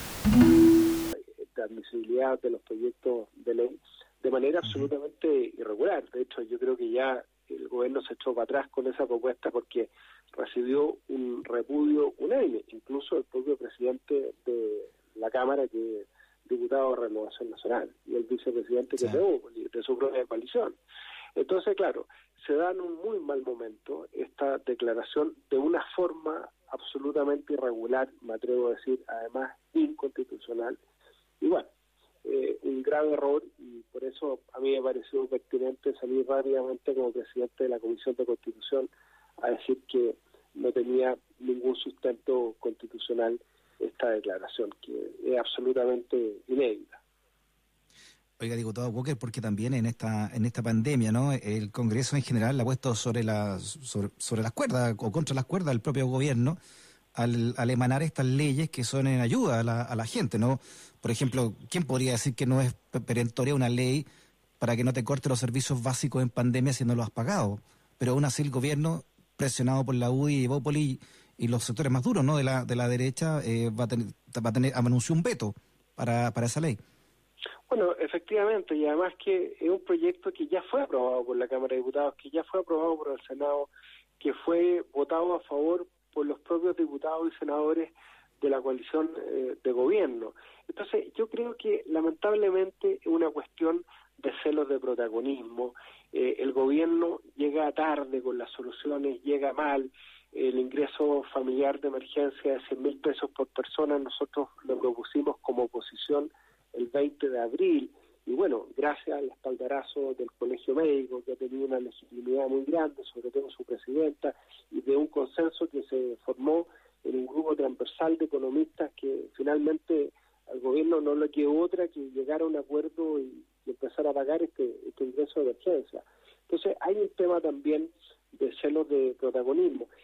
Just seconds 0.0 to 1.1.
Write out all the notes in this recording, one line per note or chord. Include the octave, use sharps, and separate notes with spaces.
A3
B3
E4